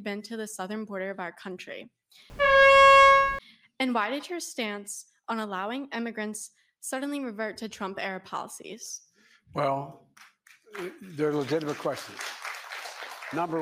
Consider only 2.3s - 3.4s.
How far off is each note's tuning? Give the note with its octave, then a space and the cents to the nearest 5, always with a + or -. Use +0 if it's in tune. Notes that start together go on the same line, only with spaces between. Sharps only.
C#5 -20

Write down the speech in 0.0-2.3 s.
been to the southern border of our country?